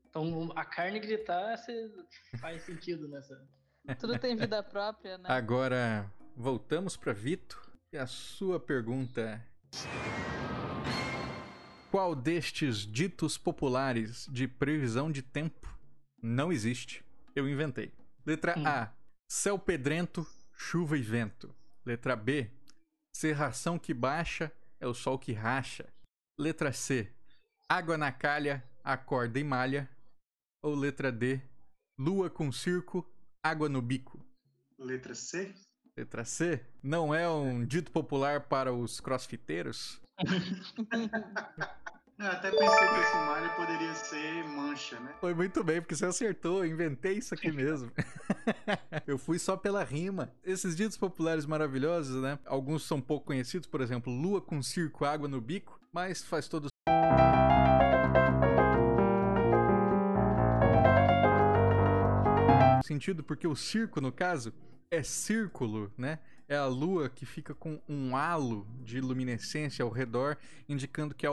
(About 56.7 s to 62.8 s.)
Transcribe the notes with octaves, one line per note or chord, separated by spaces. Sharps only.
E3 E5 G5
E5 G5
C2
E5 G5
C2 E5 G5
F5 G#5
C2
E5 G5
C2 C#5 F5
C5 E5
C2
C5 E5
C2
A#4 C#5
C2
G#4 C5
A#2 A#4
G3
A#1
A#4
A#2
G#4 C5
G3
G3
A#1
A#1
G1 A#4 C#5
E5 G5
G1 C5 E5
C#5 F5
G1 C#5 F5
G#4 C5
G2
G#4
G1 A#4
A#4
G2
A#4
G1
G1 G#4
A#4
C3 F5 G#5
E5 G5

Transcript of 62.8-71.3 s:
sentido porque o circo, no caso, é círculo, né? É a lua que fica com um halo de luminescência ao redor, indicando que há